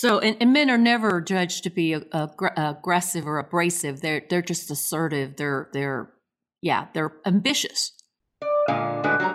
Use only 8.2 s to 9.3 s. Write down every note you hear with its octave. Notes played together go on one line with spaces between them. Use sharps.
D5
A#2 D3 G#3 F5
A2 D3 G#3 D4 F#4 B4
F#3 G3 F#4 A#5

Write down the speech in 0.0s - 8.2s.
So, and, and men are never judged to be aggressive or abrasive. They're they're just assertive. They're they're yeah, they're ambitious,